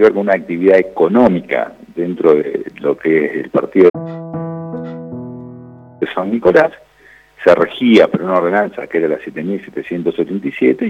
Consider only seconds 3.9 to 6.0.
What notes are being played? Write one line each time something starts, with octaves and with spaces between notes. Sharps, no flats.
E3
E3
B3
B2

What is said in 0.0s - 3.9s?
que ver con una actividad económica dentro de lo que es el partido